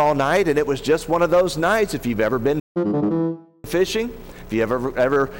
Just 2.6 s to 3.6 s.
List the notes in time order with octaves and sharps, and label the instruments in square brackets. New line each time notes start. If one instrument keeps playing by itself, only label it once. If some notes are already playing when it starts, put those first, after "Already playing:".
[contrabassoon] F3
G#2
D3
G#2
E3